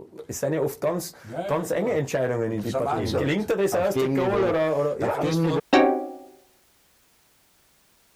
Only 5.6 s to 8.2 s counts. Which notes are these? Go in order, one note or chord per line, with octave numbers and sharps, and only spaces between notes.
C4 C#4 D#4 F#4 G4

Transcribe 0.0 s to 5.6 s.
es sind ja oft ganz, Ja, ganz enge Entscheidungen in die Partien. Gelingt dir das Auf erste dem Goal oder, oder ja, das-